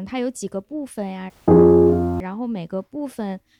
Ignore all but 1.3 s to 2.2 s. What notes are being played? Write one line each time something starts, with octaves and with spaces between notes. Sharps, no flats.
F2 F3 G#4
F4